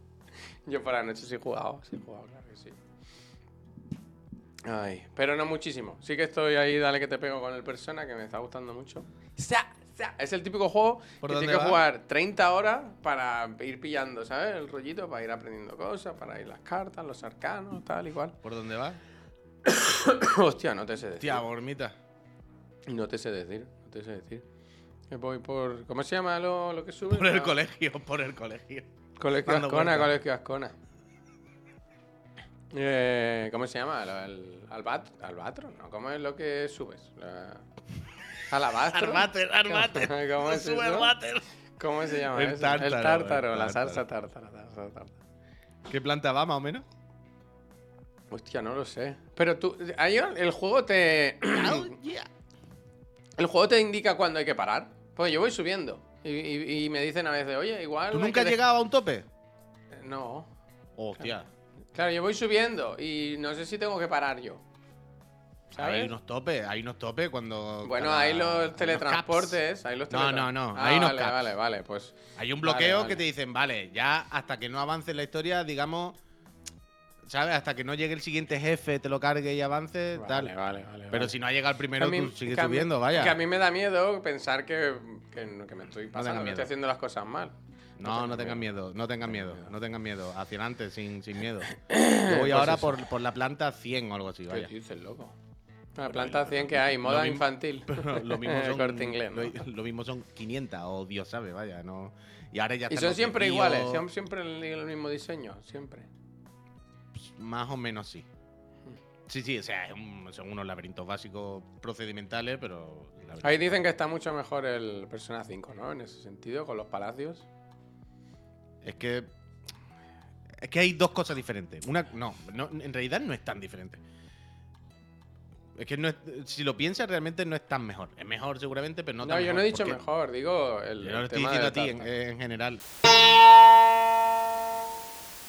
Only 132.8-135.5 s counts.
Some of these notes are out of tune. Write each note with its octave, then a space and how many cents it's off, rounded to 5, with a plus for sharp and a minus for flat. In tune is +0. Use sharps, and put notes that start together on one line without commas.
A#3 -45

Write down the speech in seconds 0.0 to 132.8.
yo por la noche sí he jugado, sí he jugado, claro que sí. Ay, pero no muchísimo. Sí que estoy ahí, dale que te pego con el Persona, que me está gustando mucho. Sa, sa. Es el típico juego ¿Por que tienes que va? jugar 30 horas para ir pillando, ¿sabes? El rollito, para ir aprendiendo cosas, para ir las cartas, los arcanos, tal y cual. ¿Por dónde va? Hostia, no te sé decir. Tía, gormita. No te sé decir, no te sé decir. Que voy por... ¿Cómo se llama lo, lo que sube? Por el colegio, por el colegio. Colegio Ascona. Colegio Ascona. Eh, ¿Cómo se llama? El, albat, ¿Albatro? ¿No? ¿Cómo es lo que subes? La- ¿Alabastro? Armater, armater. ¿Cómo es Sube eso? armater. ¿Cómo se llama El tártaro, el tártaro, el la tártaro. salsa tártara. la salsa tártara. ¿Qué planta va, más o menos? Hostia, no lo sé. Pero tú, ahí el juego te. Oh, yeah. El juego te indica cuándo hay que parar. Pues yo voy subiendo. Y, y- y me dicen a veces, oye, igual. ¿Tú nunca has de- llegado a un tope? No. Hostia. Claro, yo voy subiendo y no sé si tengo que parar yo. ¿Sabes? Hay unos topes, hay unos topes cuando. Bueno, cada- hay los teletransportes. Hay los No, teletran- no, no, Ah, hay unos vale, caps. vale, vale, pues. Hay un bloqueo vale. que te dicen, vale, ya hasta que no avance la historia, digamos. ¿Sabes? Hasta que no llegue el siguiente jefe, te lo cargue y avance, Vale, tal. vale, vale. Pero si no ha llegado el primero, mí- tú sigues a mí- subiendo, vaya. Que a mí me da miedo pensar que, que, no- que me estoy pasando, tengas que estoy haciendo las cosas mal. No, no tengas tengas miedo. no tengas miedo, no tengas miedo. Hacia adelante, sin, sin miedo. Yo voy Pues ahora por, por la planta 100 o algo así, ¿Qué vaya. dices, loco? La planta 100 que hay, moda infantil. Pero lo mismo son, Corte inglés, ¿no? lo, lo mismo son 500 o Dios sabe, vaya, no. Y ahora ya Y son siempre iguales, son siempre el, el mismo diseño, siempre. Más o menos sí. Sí, sí, o sea, son unos laberintos básicos procedimentales, pero. Ahí dicen que está mucho mejor el Persona 5, ¿no? En ese sentido, con los palacios. Es que. Es que hay dos cosas diferentes. Una, no, no, en realidad no es tan diferente. Es que no es- si lo piensas, realmente no es tan mejor. Es mejor seguramente, pero no No, tan yo mejor. no he dicho mejor, digo el, Yo lo el estoy diciendo a ti en, general